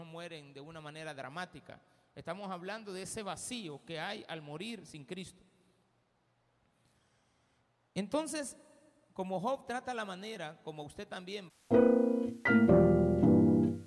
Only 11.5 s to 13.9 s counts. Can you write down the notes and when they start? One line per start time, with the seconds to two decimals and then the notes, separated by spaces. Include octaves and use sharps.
11.71 A#3 C4 E4 A#4 B4
12.45 A2 A#3 F6 B6
12.68 E1 F3 G3 D5
13.23 G2 A#2 E3 D4